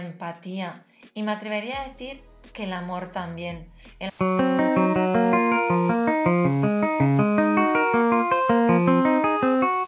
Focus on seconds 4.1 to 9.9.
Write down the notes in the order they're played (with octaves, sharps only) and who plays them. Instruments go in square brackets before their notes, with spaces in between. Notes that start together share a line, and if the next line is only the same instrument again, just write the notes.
[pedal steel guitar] F#3
C4
D#4
F#3
F#3
A#3
F4
A#4
F3
A#3
D#4
F3
C#3
G#3
D#4
C#3
G#3
D#4
F#4
A#4
A#3
F4
C5
A#3
F3
C4
D#4
G#4
C4
F#4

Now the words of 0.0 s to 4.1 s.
empatía y me atrevería a decir que el amor también, el